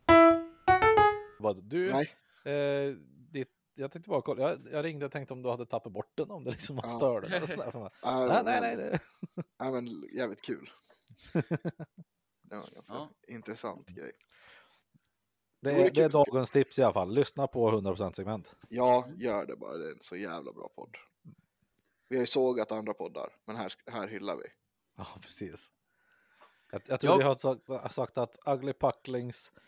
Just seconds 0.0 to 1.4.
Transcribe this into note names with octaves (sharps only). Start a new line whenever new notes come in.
E4
F#4
A4
G#4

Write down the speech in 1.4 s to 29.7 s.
Bara, du, Nej, eh, ditt jag tänkte bara kolla. Jag, jag ringde och tänkte om du hade tappat bort den, om det liksom var Ja. störde. eller sådär. Nej, nej, nej. Det... Ja, men jävligt kul. Det var en ganska Ja. intressant grej. Det, är, det är dagens tips i alla fall. Lyssna på 100% segment. Ja, gör det bara. Det är en så jävla bra podd. Vi har ju sågat andra poddar, men här, här hyllar vi. Ja, precis. Jag, jag tror Ja. vi har sagt, sagt att Ugly Pucklings